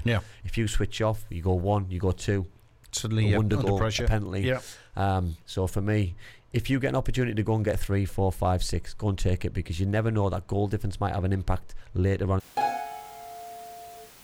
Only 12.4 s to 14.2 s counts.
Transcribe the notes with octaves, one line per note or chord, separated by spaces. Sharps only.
A4 F5 F#5 G#5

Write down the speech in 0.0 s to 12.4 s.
Yeah. If you switch off, you go one, you go two, Suddenly a you're wonder under goal, pressure. a penalty. Yeah. Um, so for me, if you get an opportunity to go and get three, four, five, six, go and take it because you never know that goal difference might have an impact later on